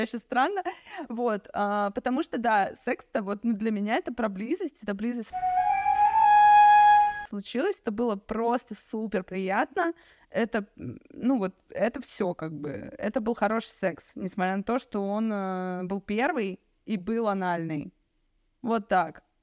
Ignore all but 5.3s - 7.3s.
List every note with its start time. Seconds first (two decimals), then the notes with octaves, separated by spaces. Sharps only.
5.33 F#5
5.46 F#5
5.57 G#5
5.69 G5
5.81 G#5
5.93 G#5
6.05 A5
6.18 G#5